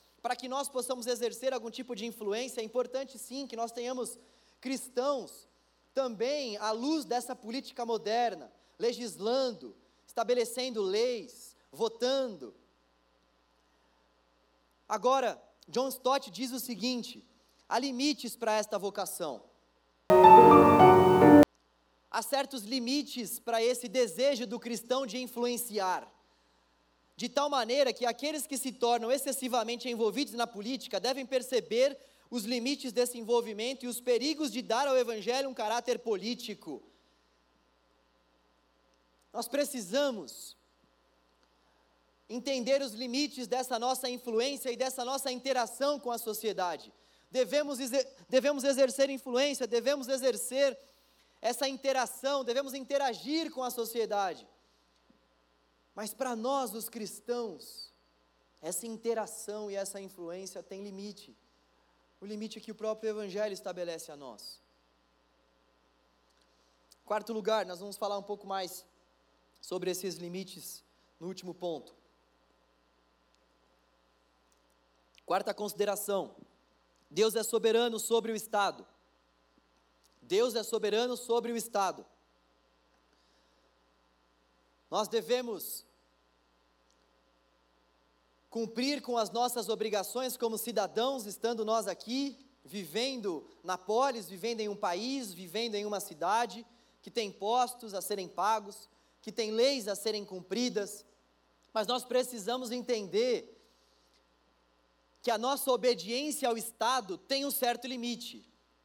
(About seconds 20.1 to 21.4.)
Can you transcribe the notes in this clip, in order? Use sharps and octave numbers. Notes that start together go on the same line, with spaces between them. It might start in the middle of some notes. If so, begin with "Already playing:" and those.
Already playing: F#3 D#5
A5
A#3 D4
D6
F#3 F#5
A#3 D4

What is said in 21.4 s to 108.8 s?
Há certos limites para esse desejo do cristão de influenciar. De tal maneira que aqueles que se tornam excessivamente envolvidos na política devem perceber os limites desse envolvimento e os perigos de dar ao Evangelho um caráter político. Nós precisamos entender os limites dessa nossa influência e dessa nossa interação com a sociedade. Devemos, devemos exercer influência, devemos exercer essa interação, devemos interagir com a sociedade. Mas para nós, os cristãos, essa interação e essa influência tem limite o limite que o próprio Evangelho estabelece a nós. Quarto lugar, nós vamos falar um pouco mais sobre esses limites no último ponto. Quarta consideração: Deus é soberano sobre o Estado. Deus é soberano sobre o Estado. Nós devemos cumprir com as nossas obrigações como cidadãos, estando nós aqui, vivendo na polis, vivendo em um país, vivendo em uma cidade que tem impostos a serem pagos, que tem leis a serem cumpridas, mas nós precisamos entender que a nossa obediência ao Estado tem um certo limite.